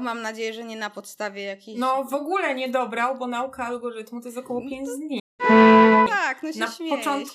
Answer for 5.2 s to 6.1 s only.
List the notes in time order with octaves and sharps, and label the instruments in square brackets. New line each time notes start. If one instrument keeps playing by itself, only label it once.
[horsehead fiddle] A3 B4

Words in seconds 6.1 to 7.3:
Tak, no się na śmieję, początku...